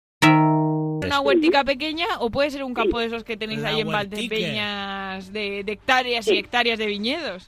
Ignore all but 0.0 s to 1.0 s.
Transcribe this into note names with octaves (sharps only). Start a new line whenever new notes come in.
D#3 A#4 E5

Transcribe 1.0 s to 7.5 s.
ser una huertica pequeña o puede ser un campo de esos que tenéis La ahí en. Valdepeñas de, de hectáreas y Sí. hectáreas de viñedos.